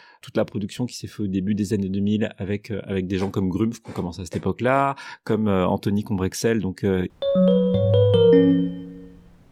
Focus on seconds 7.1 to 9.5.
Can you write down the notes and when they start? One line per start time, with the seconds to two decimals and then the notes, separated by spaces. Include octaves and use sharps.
7.22 C#5
7.35 F#3
7.48 B4
7.74 G#2 C#5
7.94 B4
8.14 F3 A#4
8.33 C#4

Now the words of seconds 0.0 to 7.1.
toute la production qui s'est faite au début des années 2000 avec euh, avec des gens comme Grumpf qui ont commencé à cette époque-là, comme euh, Anthony Combrexel, donc euh,